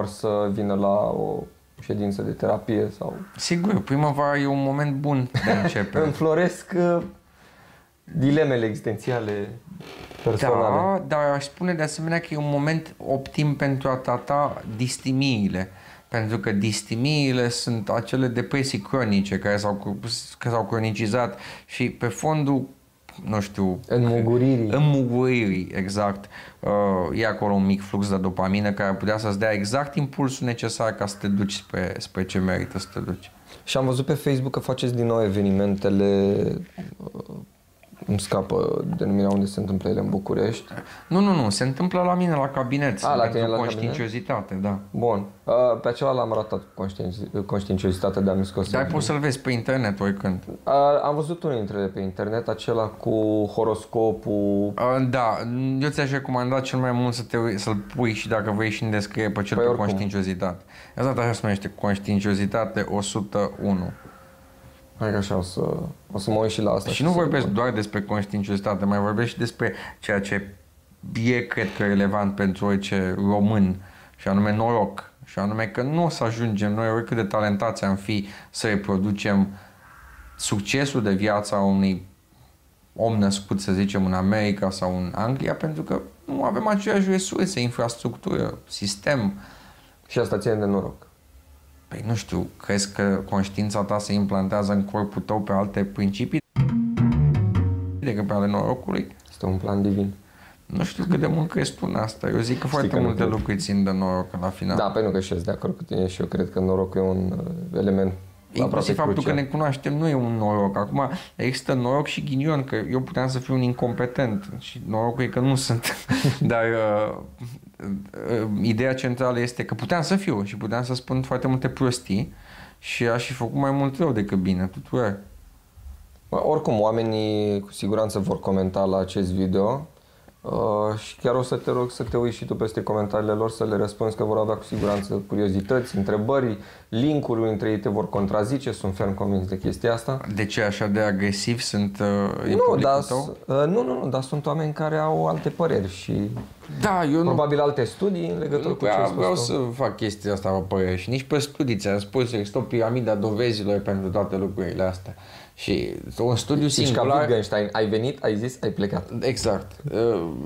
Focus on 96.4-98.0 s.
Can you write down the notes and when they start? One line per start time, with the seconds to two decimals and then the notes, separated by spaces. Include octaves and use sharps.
96.56 C3 E3
96.69 A#3
96.97 D#2 B2
97.12 D2
97.34 G#2 F#3
97.55 F#2 C4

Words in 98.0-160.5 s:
decât pe ale norocului? Este un plan divin. Nu știu cât de mult crezi tu în asta. Eu zic că foarte că nu multe cred. lucruri țin de noroc la final. Da, pentru că și eu sunt de acord cu tine și eu cred că norocul e un uh, element aproape Inclusiv faptul crucial. că ne cunoaștem nu e un noroc. Acum există noroc și ghinion, că eu puteam să fiu un incompetent și norocul e că nu sunt. Dar uh, uh, ideea centrală este că puteam să fiu și puteam să spun foarte multe prostii și aș fi făcut mai mult rău decât bine tuturor. Bă, Oricum, oamenii cu siguranță vor comenta la acest video uh, și chiar o să te rog să te uiți și tu peste comentariile lor să le răspunzi că vor avea cu siguranță curiozități, întrebări, linkuri, unii dintre ei te vor contrazice, sunt ferm convins de chestia asta. De ce așa de agresiv sunt uh, e Nu, publicul dar, tău? uh, nu, nu, nu, dar sunt oameni care au alte păreri și Da, eu nu probabil alte studii în legătură Nu cu ce ai prea spus vreau tu. să fac chestia asta pe părere și nici pe studiți ți-am spus, există o piramidă a dovezilor pentru toate lucrurile astea. Și un studiu Ești ca singular... Wittgenstein, ai venit, ai zis, ai plecat. Exact. Uh,